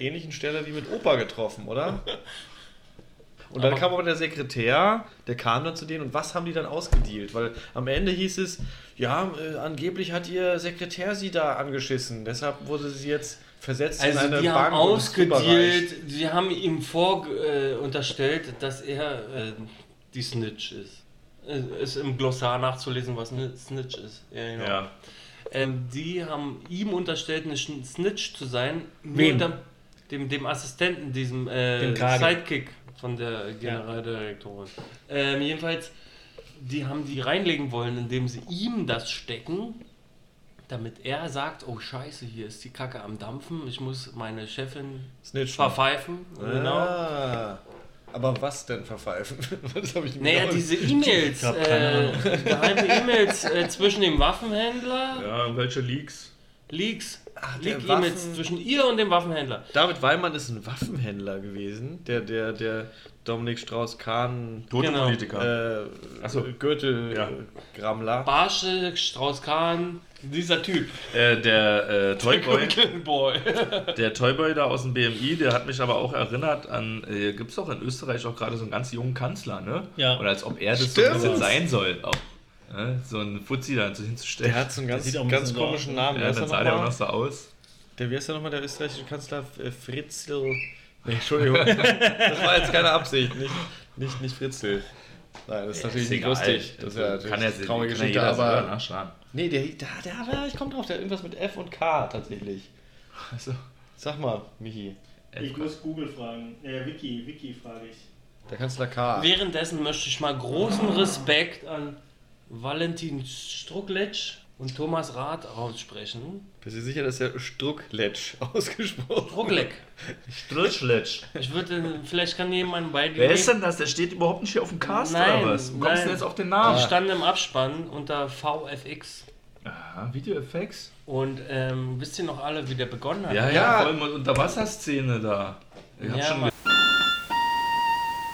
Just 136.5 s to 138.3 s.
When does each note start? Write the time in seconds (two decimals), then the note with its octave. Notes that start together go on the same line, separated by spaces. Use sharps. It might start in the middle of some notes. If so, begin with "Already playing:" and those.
136.66 F6 A6
137.30 A#5